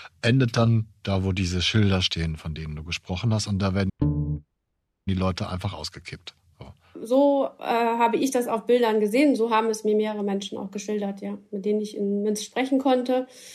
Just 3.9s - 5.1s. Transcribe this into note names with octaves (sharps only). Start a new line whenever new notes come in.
D#2 D3